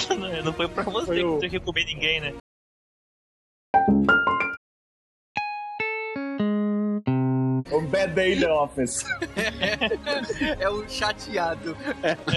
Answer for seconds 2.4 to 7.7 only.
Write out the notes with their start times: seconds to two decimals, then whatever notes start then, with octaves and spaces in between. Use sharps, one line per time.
3.74 G5
3.88 C#2
4.09 F6
4.27 C6
4.40 D7
5.37 G#5
5.80 A4
6.16 C#4
6.40 G#3
7.07 C3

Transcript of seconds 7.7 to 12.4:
Um bad day in the office. É o chateado.